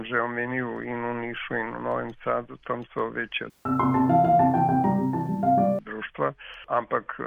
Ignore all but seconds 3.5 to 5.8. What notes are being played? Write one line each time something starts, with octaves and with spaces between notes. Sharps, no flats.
C3 E6
C3 C6
C3 A5
E3 F5
E3 F5
C3 A5
E3 G5
C3 G5
G3 A#5
C3
E3 A5
G3
C3 F5
G3 D5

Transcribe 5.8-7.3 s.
društva, ampak